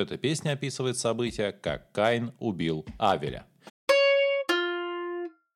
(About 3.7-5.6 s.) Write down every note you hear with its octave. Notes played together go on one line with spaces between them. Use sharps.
C#5
F4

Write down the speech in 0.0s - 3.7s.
эта песня описывает события, как Каин убил Авеля.